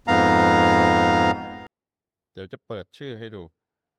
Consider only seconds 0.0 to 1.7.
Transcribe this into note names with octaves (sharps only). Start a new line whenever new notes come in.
F2 G#2 B3 F5 A#5